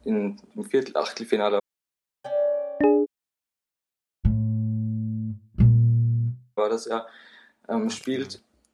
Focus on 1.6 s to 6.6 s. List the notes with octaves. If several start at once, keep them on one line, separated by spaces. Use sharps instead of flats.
C#4 D5 G5
D4 G#4
A2
A#2 G3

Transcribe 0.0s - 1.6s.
in im Viertel, Achtelfinale